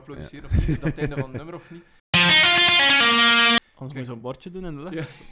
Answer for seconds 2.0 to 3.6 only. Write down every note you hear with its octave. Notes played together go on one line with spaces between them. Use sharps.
F3
D#4
F4
F4
F4
C#4
C#4
A#3